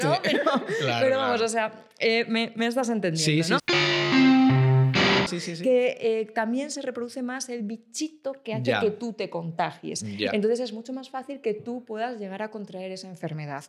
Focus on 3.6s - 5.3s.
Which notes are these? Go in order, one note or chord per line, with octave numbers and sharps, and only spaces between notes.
F4 C#5
C4
C3
F3 G3 G#3 B3 C#4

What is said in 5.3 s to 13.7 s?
Sí, sí, sí, Que eh, también se reproduce más el bichito que hace que tú te contagies. Entonces es mucho más fácil que tú puedas llegar a contraer esa enfermedad.